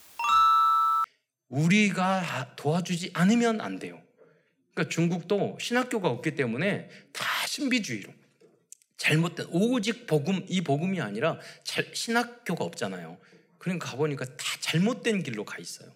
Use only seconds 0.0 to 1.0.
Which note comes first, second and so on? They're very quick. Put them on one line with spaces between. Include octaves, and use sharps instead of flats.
A#5 D6 E6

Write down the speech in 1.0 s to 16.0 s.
우리가 도와주지 않으면 안 돼요. 그러니까 중국도 신학교가 없기 때문에 다 신비주의로 잘못된 오직 복음 이 복음이 아니라 잘, 신학교가 없잖아요. 그러니까 가보니까 다 잘못된 길로 가 있어요.